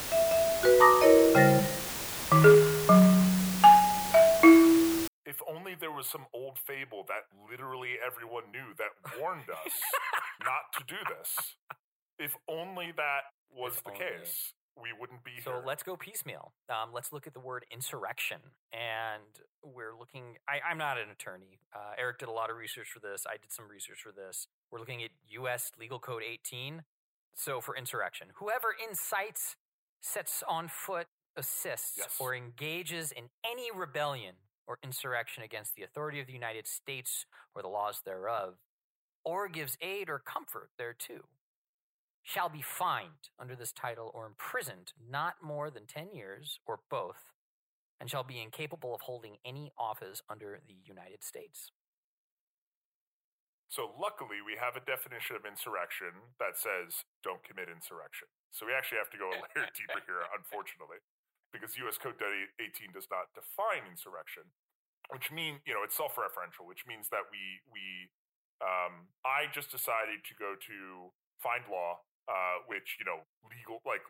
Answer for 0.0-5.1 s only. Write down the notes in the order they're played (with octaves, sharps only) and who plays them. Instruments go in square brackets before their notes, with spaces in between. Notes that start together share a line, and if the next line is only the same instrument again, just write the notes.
[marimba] E5
E5
F#4 B4
A5 A#5 C6 D6 D#6 A#6
E4 A#4 C#5 D#5
C#3 G3 C5 F6 A6 A#6
[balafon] D#3
G#4
F#3
G#5
E5
E4